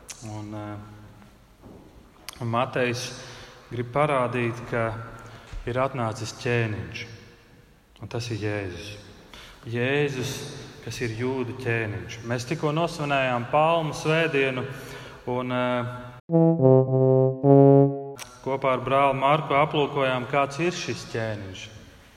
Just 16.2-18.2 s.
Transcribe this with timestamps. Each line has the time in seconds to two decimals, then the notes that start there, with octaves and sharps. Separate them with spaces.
16.31 E3
16.60 C3
16.88 C3
17.44 C#3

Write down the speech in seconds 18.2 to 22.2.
kopā ar brāli Marku aplūkojām, kāds ir šis ķēniņš.